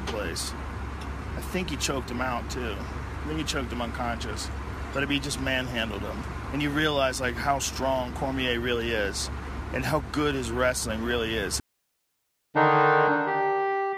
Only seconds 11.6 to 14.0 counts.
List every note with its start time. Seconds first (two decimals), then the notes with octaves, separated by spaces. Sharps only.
12.56 D3 D#3 D4 D#4
13.10 D4
13.27 G4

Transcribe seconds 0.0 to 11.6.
place. I think he choked him out too. I think he choked him unconscious, but he just manhandled him. And you realize like how strong Cormier really is, and how good his wrestling really is.